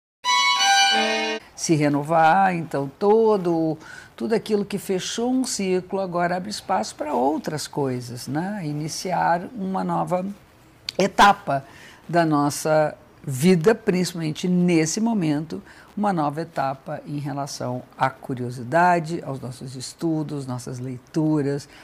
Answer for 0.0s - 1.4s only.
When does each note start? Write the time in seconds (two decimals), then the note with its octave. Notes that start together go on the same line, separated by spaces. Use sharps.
0.24 B5 C#6
0.57 G5 F#6
0.92 A3 D#4